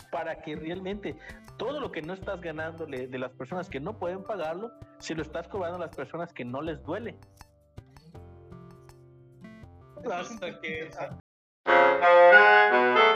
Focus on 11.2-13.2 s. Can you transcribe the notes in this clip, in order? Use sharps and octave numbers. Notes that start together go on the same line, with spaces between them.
F2 C#3
F3
G#3 F#5
B2
F#3 A3 G#4 A4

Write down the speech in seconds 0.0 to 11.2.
para que realmente todo lo que no estás ganándole de las personas que no pueden pagarlo, se lo estás cobrando a las personas que no les duele. Hasta que,